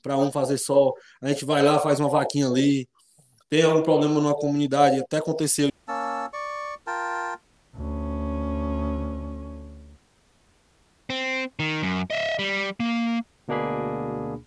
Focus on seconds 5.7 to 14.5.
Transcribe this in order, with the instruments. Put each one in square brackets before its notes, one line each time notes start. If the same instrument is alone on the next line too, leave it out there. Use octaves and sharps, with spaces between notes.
[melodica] A#3 C#4 A5 E6
D5 C#6
F4 A#4 G5 A5
[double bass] D2 C#4
[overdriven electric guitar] C4
D#3
F#2
D#5 E5
G3
A#3
[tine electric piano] D2 B2 A#3 D4 G#4 B5